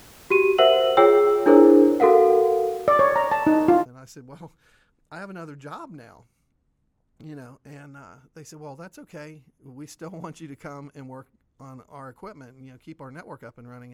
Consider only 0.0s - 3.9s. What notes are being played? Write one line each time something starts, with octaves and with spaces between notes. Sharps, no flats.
F#4 G4 D#7
A#4 C5 E5 F#5 E6 F#7
F4 G#4 C#5 G5 E6
D4 E4 G#4 A#4 C5 C#5
F#4 A4 A#4 F5 F#5
D5
C#5
A#5
A5
D#4
F4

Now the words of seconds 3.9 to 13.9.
And I said, Well, I have another job now, you know. And uh, they said, Well, that's okay. We still want you to come and work on our equipment and, you know, keep our network up and running.